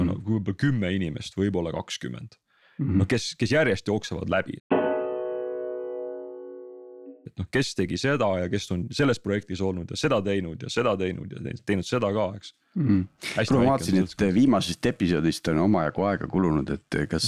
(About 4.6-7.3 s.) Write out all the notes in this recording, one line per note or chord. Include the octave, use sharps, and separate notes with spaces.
C#4 F#4 A4 B4 D#5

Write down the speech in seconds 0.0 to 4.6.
mm. nagu võib-olla kümme inimest, võib-olla kakskümmend mm -hmm.. Noh, kes, kes järjest jooksevad läbi,